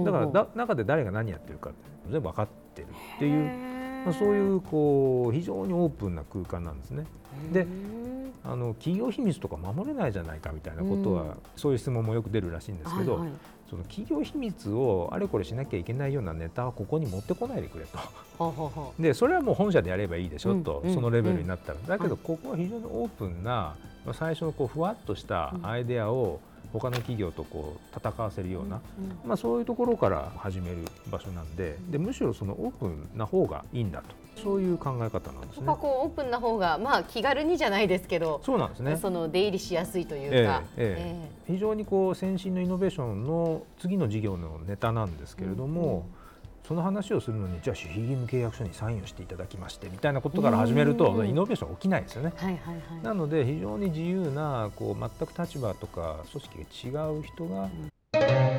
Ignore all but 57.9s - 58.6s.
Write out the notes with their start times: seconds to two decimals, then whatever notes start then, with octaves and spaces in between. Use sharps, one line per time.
58.14 D#4
58.21 C#4
58.28 C3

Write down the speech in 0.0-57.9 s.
だからだ中で誰が何やってるかって全部分かってるっていう、まあ、そういうこう非常にオープンな空間なんですね。でうんあの企業秘密とか守れないじゃないかみたいなことは、うん。そういう質問もよく出るらしいんですけど、はいはい。その企業秘密をあれこれしなきゃいけないようなネタはここに持ってこないでくれと。でそれはもう本社でやればいいでしょと、うんそのレベルになったら、だけはいどここは非常にオープンな、まあ、最初のこうふわっとしたアイデアを他の企業とこう戦わせるような、うんまあ、そういうところから始める場所なんででむしろそのオープンな方がいいんだと。そういう考え方なんですね。こうオープンな方がまあ気軽にじゃないですけど、そうなんですね。その出入りしやすいというか、ええええ。非常にこう先進のイノベーションの次の事業のネタなんですけれども、その話をするのにじゃあ守秘義務契約書にサインをしていただきましてみたいなことから始めると、うんイノベーション起きないですよね。はいはいはい。なので非常に自由なこう全く立場とか組織が違う人が